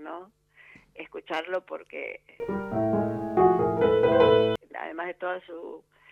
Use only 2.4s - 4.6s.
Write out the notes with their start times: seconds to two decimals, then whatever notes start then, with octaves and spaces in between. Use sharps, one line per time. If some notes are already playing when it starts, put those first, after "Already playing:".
Already playing: A#4
2.48 G3
2.71 A2
2.93 G#3
3.15 A2
3.37 F3 F#4 G#4
3.59 A2 G#4 A#4
3.77 A#4
3.81 G#3 A4 B4
4.03 A2 B4
4.12 C5
4.20 A4 B4
4.25 A2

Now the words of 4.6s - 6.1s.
además de todas su,